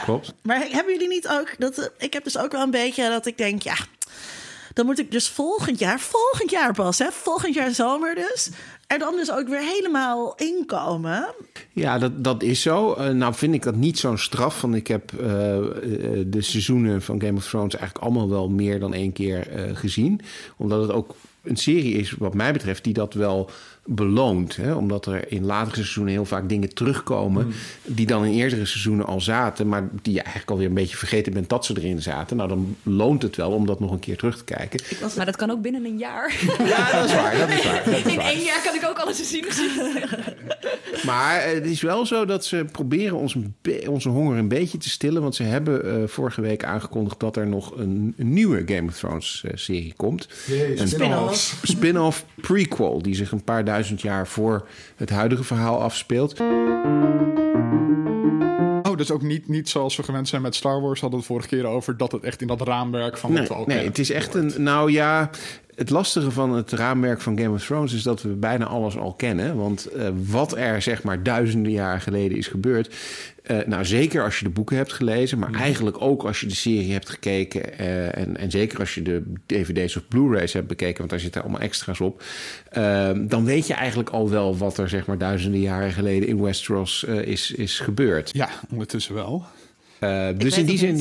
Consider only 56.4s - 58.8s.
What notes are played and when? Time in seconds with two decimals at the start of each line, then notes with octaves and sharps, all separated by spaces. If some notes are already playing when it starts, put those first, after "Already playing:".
Already playing: A#3
56.50 F4
56.67 F4
56.84 D3
57.02 D#4
57.19 D#4
57.36 D#4
57.54 A#2
57.72 D#3
57.89 D#3
58.06 A3
58.24 D#3
58.41 F4
58.59 F3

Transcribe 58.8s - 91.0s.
Oh, dus ook niet, niet zoals we gewend zijn met Star Wars. Hadden we het vorige keer over dat het echt in dat raamwerk van wat Nee, we ook nee het is echt een. Nou ja, het lastige van het raamwerk van Game of Thrones is dat we bijna alles al kennen. Want eh, wat er zeg maar duizenden jaren geleden is gebeurd. eh, nou, zeker als je de boeken hebt gelezen, maar eigenlijk ook als je de serie hebt gekeken. eh, en, en zeker als je de DVD's of Blu-rays hebt bekeken, want daar zitten allemaal extra's op. eh, dan weet je eigenlijk al wel wat er zeg maar duizenden jaren geleden in Westeros eh, is, is gebeurd. Ja, ondertussen wel. Eh, dus in die zin, niet.